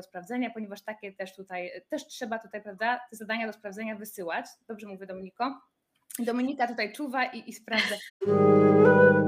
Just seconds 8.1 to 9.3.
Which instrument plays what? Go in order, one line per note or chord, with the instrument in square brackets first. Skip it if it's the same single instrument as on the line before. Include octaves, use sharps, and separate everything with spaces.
[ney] G4
[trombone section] G#2 D#3 G3 [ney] G#4
[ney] B4